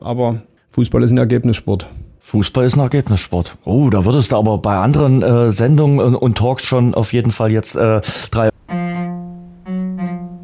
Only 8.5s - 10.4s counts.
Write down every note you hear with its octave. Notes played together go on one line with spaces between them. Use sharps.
F3
F#3
F3